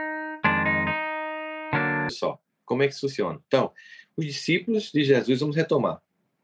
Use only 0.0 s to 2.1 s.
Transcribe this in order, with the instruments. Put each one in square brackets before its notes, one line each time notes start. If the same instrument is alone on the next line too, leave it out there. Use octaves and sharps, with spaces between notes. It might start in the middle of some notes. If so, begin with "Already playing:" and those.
Already playing: [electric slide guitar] D#4
F2 D#3 G#3 D4
D#4
D#4
D3 F#3 A#3 D4